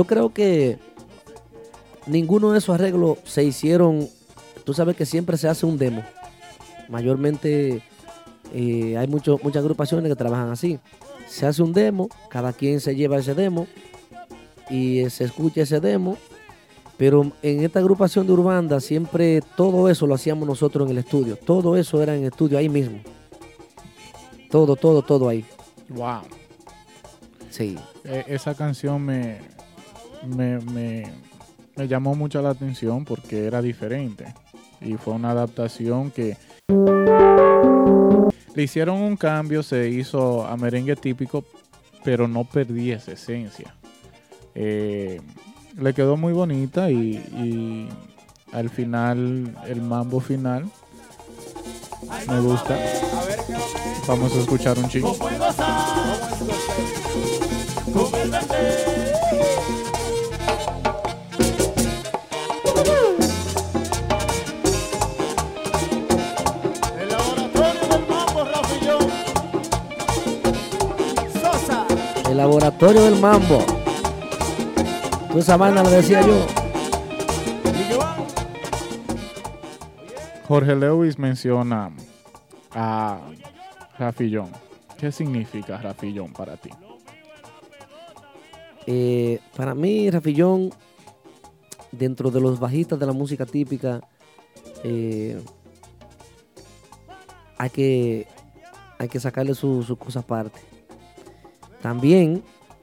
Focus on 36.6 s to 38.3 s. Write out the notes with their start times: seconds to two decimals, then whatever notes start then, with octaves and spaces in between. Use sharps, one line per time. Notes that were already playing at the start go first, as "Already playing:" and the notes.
36.69 G3
36.87 D5
37.07 A4
37.19 G4
37.38 C#5
37.63 C4
37.86 G3
38.11 G#3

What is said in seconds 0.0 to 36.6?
creo que ninguno de esos arreglos se hicieron. Tú sabes que siempre se hace un demo. Mayormente eh, hay mucho- muchas agrupaciones que trabajan así. Se hace un demo, cada quien se lleva ese demo y se escucha ese demo. Pero en esta agrupación de Urbanda siempre todo eso lo hacíamos nosotros en el estudio. Todo eso era en el estudio ahí mismo. Todo, todo, todo ahí. Wow. Sí. E- esa canción me, me, me, me llamó mucho la atención porque era diferente. Y fue una adaptación que